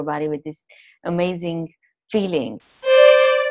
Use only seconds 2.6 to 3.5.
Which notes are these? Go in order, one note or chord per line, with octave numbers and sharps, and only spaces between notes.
C5 D5